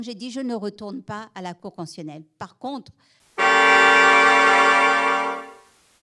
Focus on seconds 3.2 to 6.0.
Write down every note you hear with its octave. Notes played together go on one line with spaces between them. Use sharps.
G3 A#3 C#4 G4 A4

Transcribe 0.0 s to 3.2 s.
j'ai dit, je ne retourne pas à la Cour constitutionnelle. Par contre,